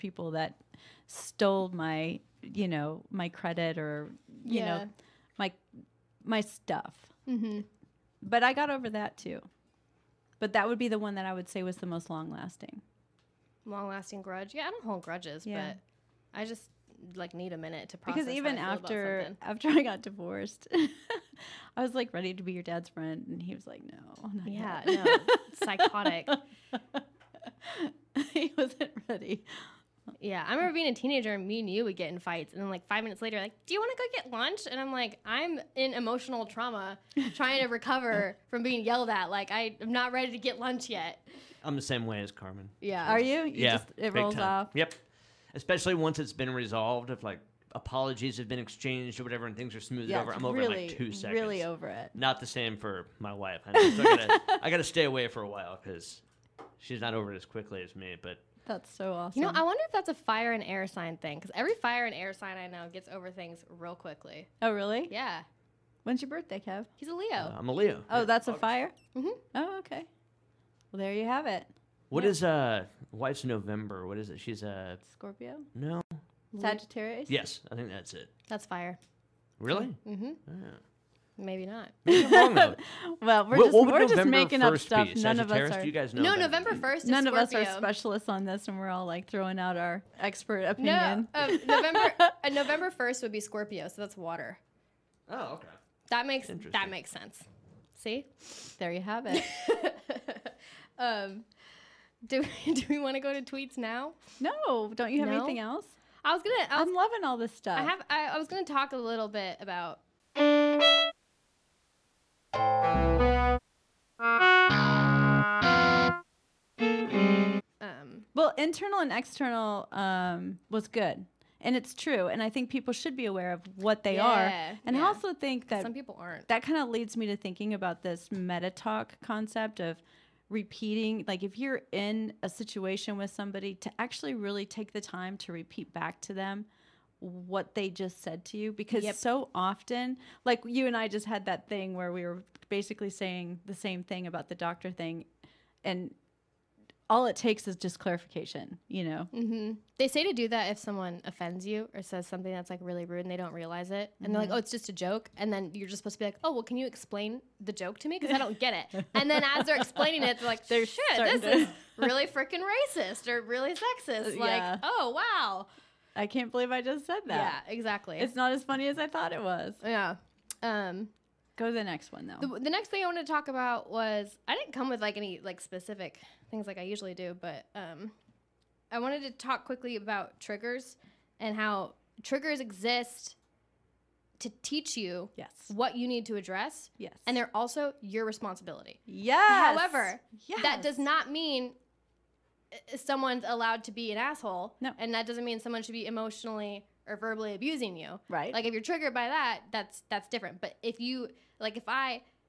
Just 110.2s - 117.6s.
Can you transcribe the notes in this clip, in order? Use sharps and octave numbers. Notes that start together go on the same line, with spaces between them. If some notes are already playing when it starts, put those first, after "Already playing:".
D4
E5
A2 C5 G5
E3
C2
B3
A#3
F#4
C#2 G#3
F2 B3 F4
A#3 A4
G3 G#3 C4